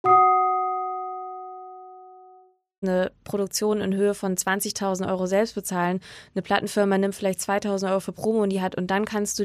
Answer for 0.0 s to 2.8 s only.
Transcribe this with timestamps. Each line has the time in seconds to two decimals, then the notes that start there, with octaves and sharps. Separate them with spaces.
0.04 F#4 F#5 D#6 C7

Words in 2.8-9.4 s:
eine Produktion in Höhe von 20.000 Euro selbst bezahlen, eine Plattenfirma nimmt vielleicht 2.000 Euro für Promo in die hat und dann kannst du